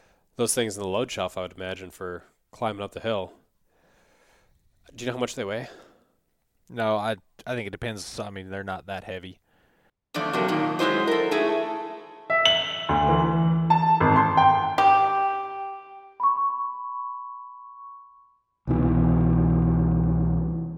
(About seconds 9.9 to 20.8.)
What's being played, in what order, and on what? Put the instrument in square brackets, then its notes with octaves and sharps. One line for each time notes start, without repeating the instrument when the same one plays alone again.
[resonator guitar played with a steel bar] E2 D3 F3 A3 D5
C3 F#3 A#3
F2 A#2 D#3
F#3 G#3 E4 C5 D#5
A4 A#4
A3 E4 G#4
[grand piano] E5
F#7
D2
E3
A5
G#1
C6
G5
[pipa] G4
[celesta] B5 C#6
[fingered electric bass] C2 B2 E3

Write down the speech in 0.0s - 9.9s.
those things in the load shelf, I would imagine, for climbing up the hill. Do you know how much they weigh? No, I I think it depends. I mean, they're not that heavy.